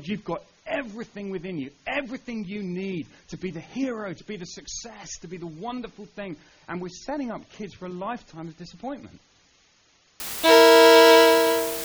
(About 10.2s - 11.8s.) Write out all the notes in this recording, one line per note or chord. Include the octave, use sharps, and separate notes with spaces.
E4 A#4